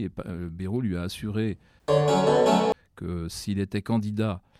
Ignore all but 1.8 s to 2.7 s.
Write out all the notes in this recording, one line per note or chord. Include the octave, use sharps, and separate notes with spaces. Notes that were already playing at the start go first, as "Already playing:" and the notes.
D3 C#5
F#3 C#4
B2 A4
F#3 A3 C#4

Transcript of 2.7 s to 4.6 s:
que s'il était candidat,